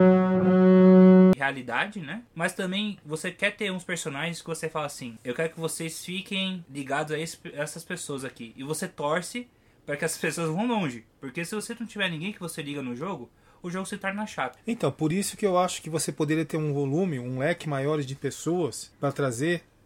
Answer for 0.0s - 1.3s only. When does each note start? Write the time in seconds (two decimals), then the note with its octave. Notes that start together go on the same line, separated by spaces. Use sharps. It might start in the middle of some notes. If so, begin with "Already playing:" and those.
Already playing: F#3
0.41 F#3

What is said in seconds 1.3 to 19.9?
realidade, né? Mas também você quer ter uns personagens que você fala assim: eu quero que vocês fiquem ligados a esse, essas pessoas aqui. E você torce para que as pessoas vão longe. Porque se você não tiver ninguém que você liga no jogo, o jogo se torna chato. Então, por isso que eu acho que você poderia ter um volume, um leque maior de pessoas para trazer